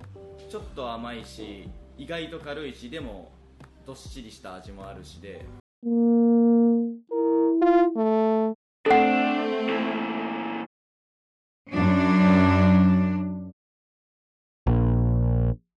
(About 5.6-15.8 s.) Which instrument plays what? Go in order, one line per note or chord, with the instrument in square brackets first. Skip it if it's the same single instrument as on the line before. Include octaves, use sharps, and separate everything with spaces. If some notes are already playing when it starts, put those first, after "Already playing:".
[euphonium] A#3
[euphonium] E4 [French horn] A#4
[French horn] F4
A3
[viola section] A3 C4 [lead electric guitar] D4 [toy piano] A4 F#5
[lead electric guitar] A#2 E3
[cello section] F#2 D4
[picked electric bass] A#1